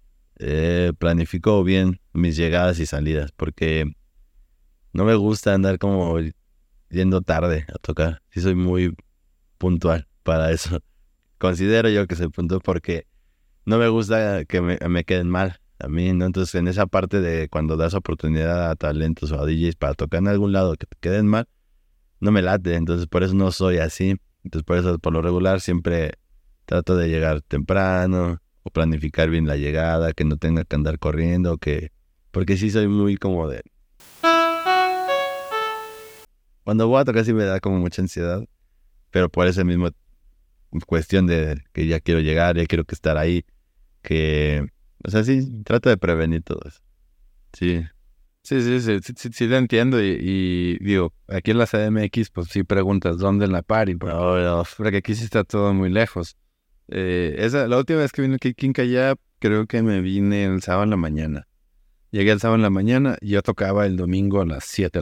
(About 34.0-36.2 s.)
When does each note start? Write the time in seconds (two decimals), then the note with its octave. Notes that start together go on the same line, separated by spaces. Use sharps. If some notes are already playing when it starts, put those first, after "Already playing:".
34.24 E4
34.66 F#4
35.08 C#5
35.52 A4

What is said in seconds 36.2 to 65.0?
cuando voy a tocar sí me da como mucha ansiedad, pero por ese mismo cuestión de que ya quiero llegar, ya quiero que estar ahí, que o sea, sí trato de prevenir todo eso. Sí. Sí, sí, sí, sí, sí, te entiendo. Y, digo, aquí en la CDMX, pues sí preguntas dónde en la party, porque, aquí sí está todo muy lejos. Eh, esa, la última vez que vine aquí Quincaya, creo que me vine el sábado en la mañana. Llegué el sábado en la mañana y yo tocaba el domingo a las 7 de